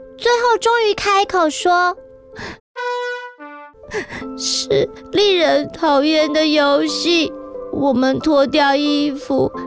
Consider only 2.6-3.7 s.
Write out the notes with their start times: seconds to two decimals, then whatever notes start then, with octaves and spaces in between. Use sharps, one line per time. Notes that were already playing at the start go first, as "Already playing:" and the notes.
2.77 B4
3.39 D4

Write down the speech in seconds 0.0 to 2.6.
最后终于开口说